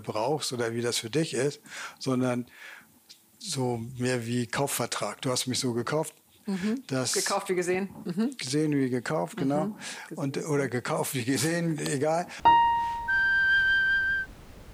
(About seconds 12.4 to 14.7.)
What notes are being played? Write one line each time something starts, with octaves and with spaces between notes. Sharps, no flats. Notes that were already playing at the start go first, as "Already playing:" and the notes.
A#5
G6